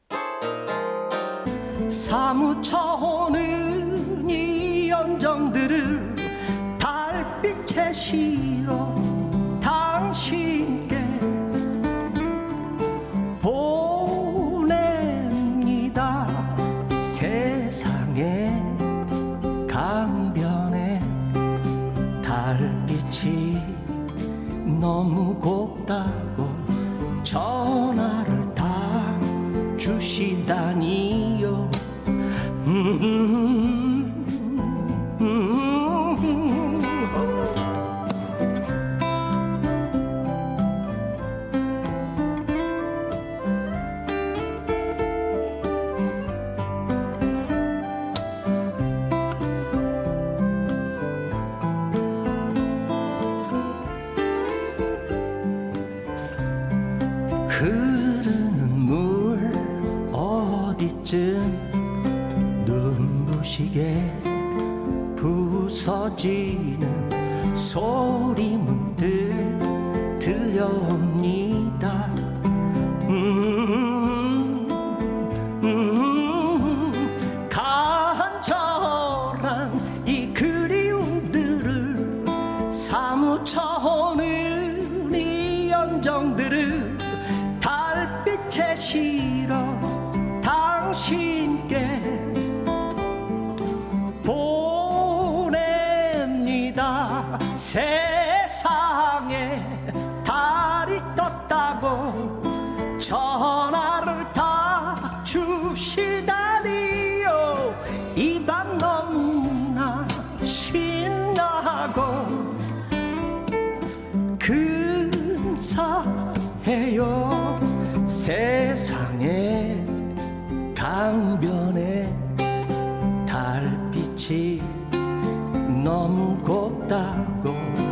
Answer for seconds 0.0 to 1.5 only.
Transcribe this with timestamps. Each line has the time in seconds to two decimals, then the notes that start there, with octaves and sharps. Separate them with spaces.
0.10 E4 G#4 A4 C5 C#5
0.42 A#2 D#4 A#4 E5
0.67 F3 G#3 F4
1.10 F#3 G3 D#4 F4 E5 G5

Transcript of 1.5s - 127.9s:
사무쳐 오는 이 연정들을 달빛에 실어 당신께 보냅니다. 세상에 너무 곱다고 전화를 다 주시다니요 음, 음, 음. 어디쯤 눈부시게 부서지는 소리 문득 들려옵니다. 음, 세상에 달이 떴다고 전화를 다 주시다니요. 이 밤 너무나 신나고 근사해요. 세상에 강변에 달빛이 너무 곱다고